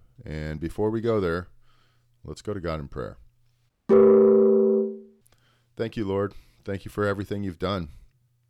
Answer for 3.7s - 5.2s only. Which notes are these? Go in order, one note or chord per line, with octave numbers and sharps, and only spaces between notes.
A3 G4 A#4 B4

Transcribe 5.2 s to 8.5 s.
Thank you, Lord. Thank you for everything you've done.